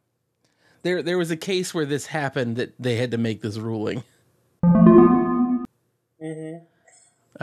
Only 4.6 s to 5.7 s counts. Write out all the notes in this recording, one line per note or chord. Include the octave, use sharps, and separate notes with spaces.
F3
A3
F4
B3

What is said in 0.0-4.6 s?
there there was a case where this happened that they had to make this ruling.